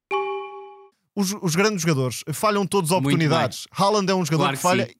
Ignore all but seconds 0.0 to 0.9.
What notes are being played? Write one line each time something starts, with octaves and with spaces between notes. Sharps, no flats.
G4 G#5 C#6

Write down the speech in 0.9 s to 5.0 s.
Os, os grandes jogadores falham todas as oportunidades. Haaland é um jogador claro que, que falha sim.